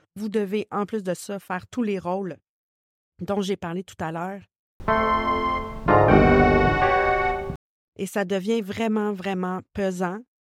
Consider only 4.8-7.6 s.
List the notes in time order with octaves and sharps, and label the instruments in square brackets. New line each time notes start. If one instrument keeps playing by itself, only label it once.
[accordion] F2 C6 [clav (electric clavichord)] A3
[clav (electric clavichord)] G#2 D3 F4 [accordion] A#5
[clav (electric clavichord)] G1 D#2 G5 [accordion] B2 F#4 F#5
[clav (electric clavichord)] G4 C#5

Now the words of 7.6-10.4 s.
Et ça devient vraiment, vraiment pesant.